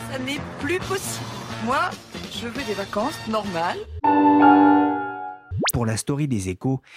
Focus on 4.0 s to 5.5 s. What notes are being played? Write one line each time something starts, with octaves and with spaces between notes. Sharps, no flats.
G2 A#2 D4 A5
F#5 G#5 F6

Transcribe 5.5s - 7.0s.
Pour la story des échos,